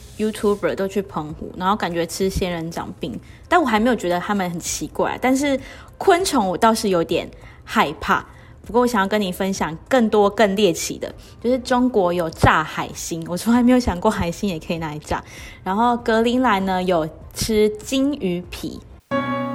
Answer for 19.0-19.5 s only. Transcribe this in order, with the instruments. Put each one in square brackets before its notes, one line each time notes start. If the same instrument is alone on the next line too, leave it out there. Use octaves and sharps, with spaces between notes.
[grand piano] B2 C#4 C#5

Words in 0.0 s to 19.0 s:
YouTuber 都去澎湖，然后感觉吃仙人掌冰，但我还没有觉得他们很奇怪，但是 昆虫我倒是有点害怕。不过我想要跟你分享更多更猎奇的，就是中国有炸海星，我从来没有想过海星也可以拿来炸。然后格陵兰呢有吃鲸鱼皮，